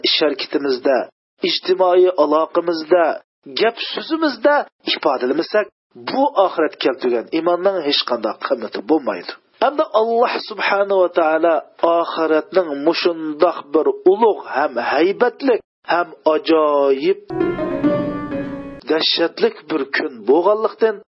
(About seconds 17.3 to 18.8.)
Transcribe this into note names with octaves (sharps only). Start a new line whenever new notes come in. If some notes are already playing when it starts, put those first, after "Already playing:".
Already playing: E4 F#4
F4
D#4
C#4
D4
C#4